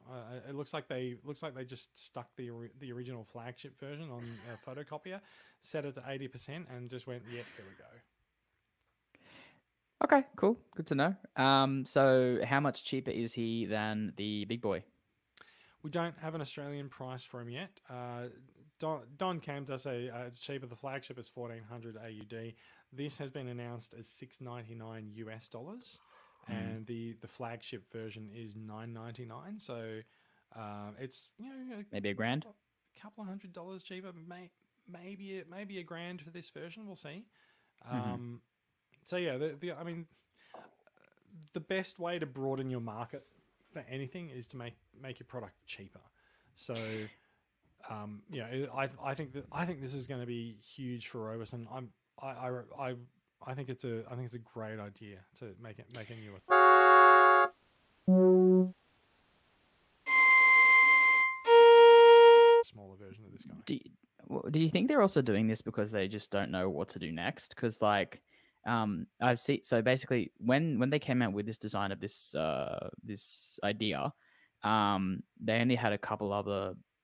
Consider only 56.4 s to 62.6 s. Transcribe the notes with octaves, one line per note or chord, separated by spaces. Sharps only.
F#4 G#4 C#5 F5
F#3
C6
A#4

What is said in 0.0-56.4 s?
Uh, it looks like they looks like they just stuck the the original flagship version on a photocopier, set it to eighty percent, and just went, "Yep, there we go." Okay, cool. Good to know. Um, so how much cheaper is he than the big boy? We don't have an Australian price for him yet. Uh, Don, Don Cam does say uh, it's cheaper. The flagship is fourteen hundred AUD. This has been announced as six ninety nine US dollars, and the the flagship version is nine ninety nine. So uh, it's you know a Maybe a grand? couple, couple of hundred dollars cheaper. May, maybe a, maybe a grand for this version. We'll see. Um, so yeah, the, the I mean, the best way to broaden your market for anything is to make make your product cheaper. So, um, you know, I I think that I think this is going to be huge for Robosen. I'm I, I I I think it's a I think it's a great idea to make it make a